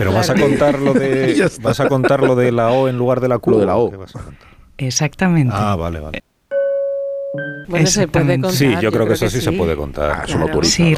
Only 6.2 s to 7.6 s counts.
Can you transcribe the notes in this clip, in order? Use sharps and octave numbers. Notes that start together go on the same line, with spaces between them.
C#5
D3 G6